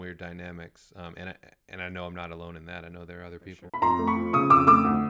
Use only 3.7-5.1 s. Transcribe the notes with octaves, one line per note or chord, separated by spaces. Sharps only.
B5
F2 A#5 C6
A3
B5 C#6
F3
C#3 C#6 D#6
F2 D6 E6
A3 D6 E6
D2